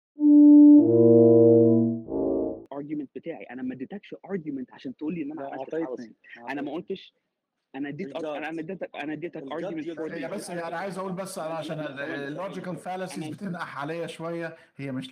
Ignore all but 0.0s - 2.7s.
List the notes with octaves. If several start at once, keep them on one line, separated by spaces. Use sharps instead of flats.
D4
A#2 E4
A1 D#2